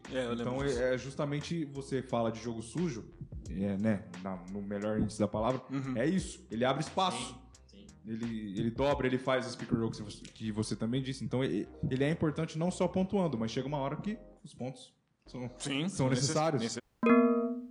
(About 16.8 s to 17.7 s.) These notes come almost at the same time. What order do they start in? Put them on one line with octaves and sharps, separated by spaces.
A#3 A#4 B3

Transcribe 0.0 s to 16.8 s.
É, então disso. é, é justamente você fala de jogo sujo, é, né, no melhor índice da palavra, Uhum. é isso. Ele abre espaço. Ele, ele dobra, ele faz o speaker roll que você, que você também disse. Então ele, ele é importante não só pontuando, mas chega uma hora que os pontos são, Sim, são necessários.